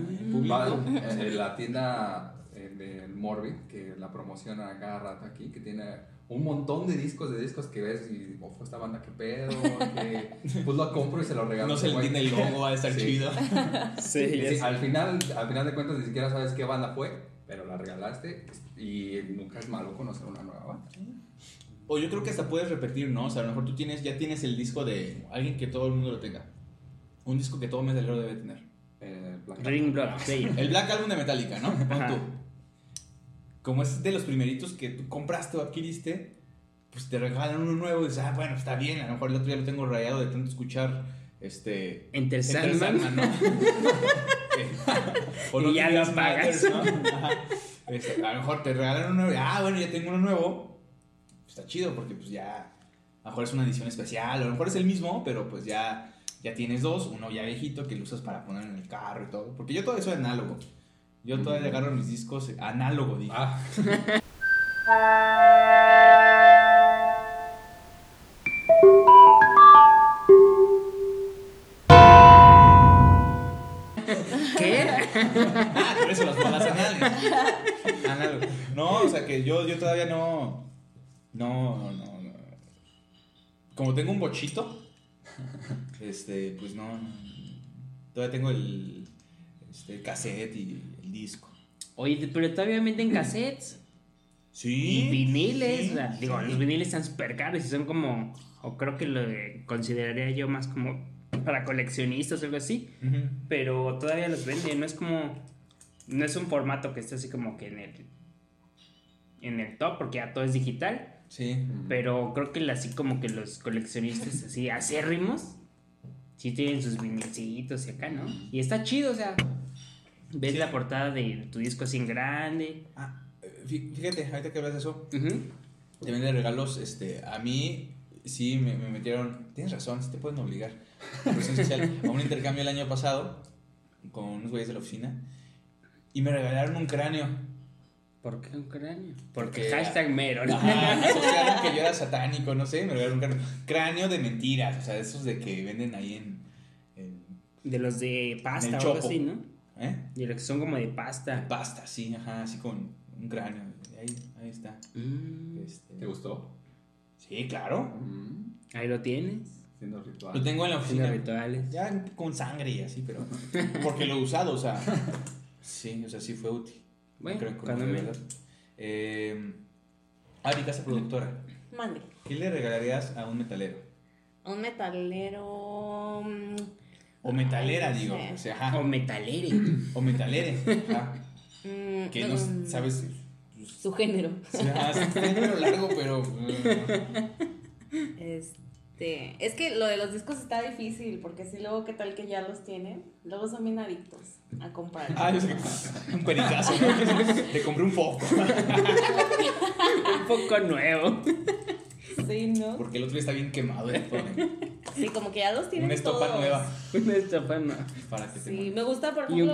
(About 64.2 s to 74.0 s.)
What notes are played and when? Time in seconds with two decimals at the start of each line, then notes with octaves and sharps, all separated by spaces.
64.42 G6
64.89 A3 A5
65.31 F5
68.46 D7
68.69 E5
68.83 G4
69.07 B5
69.27 A5
69.41 G#6
69.57 D6
69.74 A5
70.29 G4
71.90 F1 C2 F#2 D3 F4 A4 B4